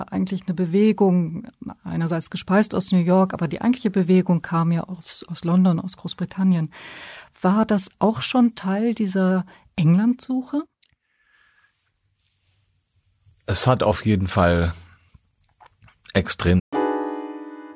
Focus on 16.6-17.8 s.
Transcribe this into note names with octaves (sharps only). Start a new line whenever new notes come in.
D4 D#4 F#4 G#4 B4 A5